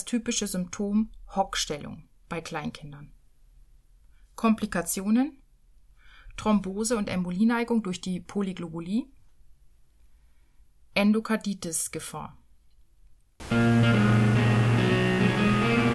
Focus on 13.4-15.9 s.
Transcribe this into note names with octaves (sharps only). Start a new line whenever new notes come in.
A#2 A#3
A#2 A#3
G#3
A#2
B2 G#3
B2
F#3
B2
B2 G#3
F#3
G#3
B2
A#3
B2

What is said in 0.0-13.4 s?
typische Symptom Hockstellung bei Kleinkindern. Komplikationen Thrombose und Embolieneigung durch die Polyglobulie, Endokarditis-Gefahr.